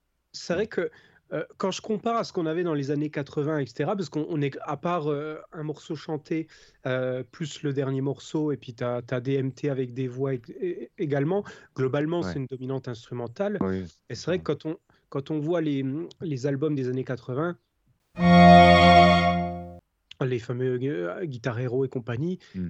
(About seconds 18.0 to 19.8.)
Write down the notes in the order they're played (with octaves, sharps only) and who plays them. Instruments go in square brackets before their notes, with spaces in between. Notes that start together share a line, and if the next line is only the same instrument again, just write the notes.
[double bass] F2 F3 [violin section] D#5 F5 C#6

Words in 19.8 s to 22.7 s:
les fameux euh, Guitar Hero et compagnie, Mm.